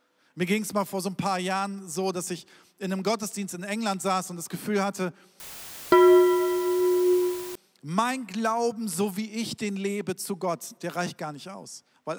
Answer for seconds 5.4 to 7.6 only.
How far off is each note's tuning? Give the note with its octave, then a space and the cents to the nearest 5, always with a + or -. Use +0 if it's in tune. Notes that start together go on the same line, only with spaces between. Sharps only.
F#4 -45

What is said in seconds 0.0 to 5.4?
Mir ging es mal vor so ein paar Jahren so, dass ich in einem Gottesdienst in England saß und das Gefühl hatte,